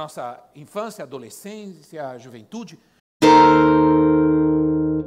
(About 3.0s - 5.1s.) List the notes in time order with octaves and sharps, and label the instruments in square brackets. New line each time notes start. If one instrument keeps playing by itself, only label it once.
[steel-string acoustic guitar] D#2 D#4 A4 A#4 C5 A#5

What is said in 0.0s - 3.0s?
nossa infância, adolescência, juventude,